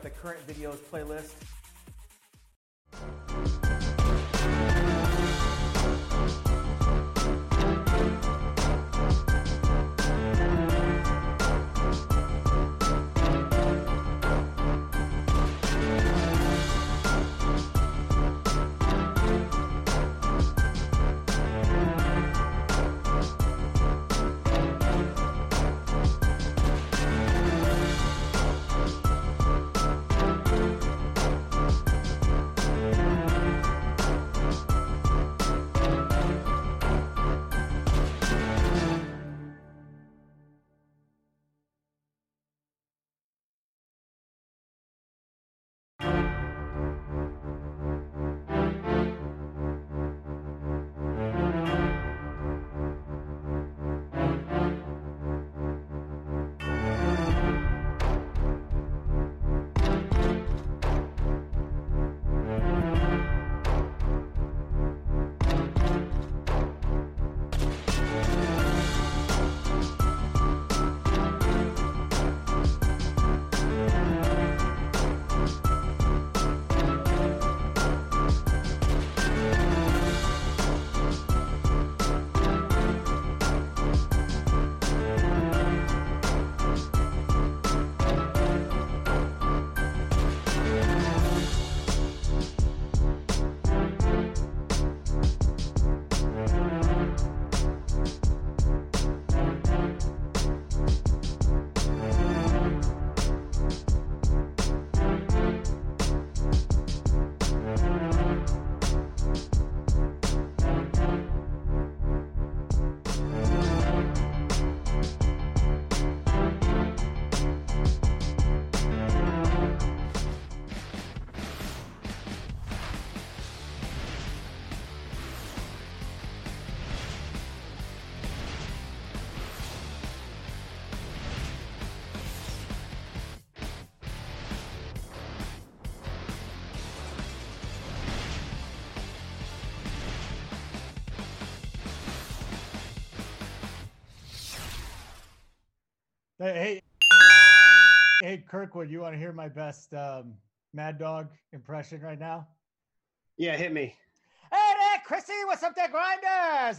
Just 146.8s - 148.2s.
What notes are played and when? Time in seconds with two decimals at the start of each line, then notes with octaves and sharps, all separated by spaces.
147.02 F7
147.11 F#6
147.20 G#6
147.30 D7
147.39 G#6